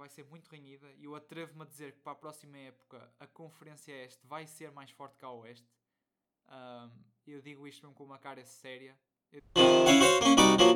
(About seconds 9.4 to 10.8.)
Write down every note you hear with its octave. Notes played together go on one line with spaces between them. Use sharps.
C3 D#3 F3
C#4 E4 C#5 F5 F#5
F#4 C5 C#5 F5 C6
A#3 C#4
C2 D#4 F#4 D5 B5 D6
F3 F#3 A#3